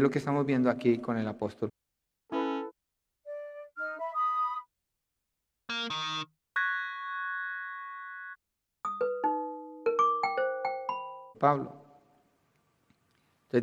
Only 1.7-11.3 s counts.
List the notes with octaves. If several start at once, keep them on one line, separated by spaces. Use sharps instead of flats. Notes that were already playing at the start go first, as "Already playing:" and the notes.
C#4 E4 A4 B4
D5
D#4 F6
E5 B5
B5 D#6
A#3
D#3
C#6 F#6 G#6 A#6 B6
D#6
B4
D#4
A#4
D6
G5
C5
G5
B5